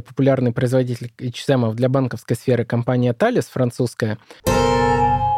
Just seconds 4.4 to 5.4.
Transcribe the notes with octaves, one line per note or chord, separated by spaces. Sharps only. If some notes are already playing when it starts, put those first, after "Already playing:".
F#1 B2 B3 A4 A#4 C5 G#5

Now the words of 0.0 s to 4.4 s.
популярный производитель HSM для банковской сферы компания Thales, французская,